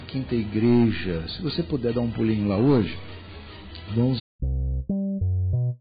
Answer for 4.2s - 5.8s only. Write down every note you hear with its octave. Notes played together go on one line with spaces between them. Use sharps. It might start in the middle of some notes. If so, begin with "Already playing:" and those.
C2
G3
F#2
B2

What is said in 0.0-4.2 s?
Quinta Igreja. Se você puder dar um pulinho lá hoje, vamos